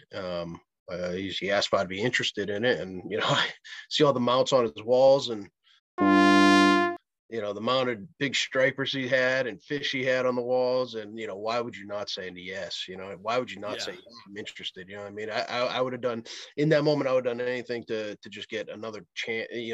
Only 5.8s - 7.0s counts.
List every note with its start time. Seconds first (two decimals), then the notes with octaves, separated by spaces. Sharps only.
6.01 G2 F4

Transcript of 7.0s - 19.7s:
you know the mounted big stripers he had and fish he had on the walls and you know why would you not say yes you know? Why would you not yeah. say yes, i'm interested you know i mean? I, I, I would have done in that moment i would have done anything to to just get another chance you